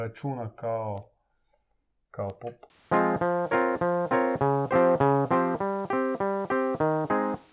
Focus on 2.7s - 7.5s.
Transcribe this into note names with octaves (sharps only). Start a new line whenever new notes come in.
F3 G#3 C4 F4
F3
C4 F4 A#4 C#5
F3
C4 F4 A#4 C#5
C#3
F3 C4 G4 C5
C#3
F3 C4 G4 C5
G3
C4 G4
G3
C4 G4
D#3
G#3 C4 D#4 G#4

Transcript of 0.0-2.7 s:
računa kao, kao, po-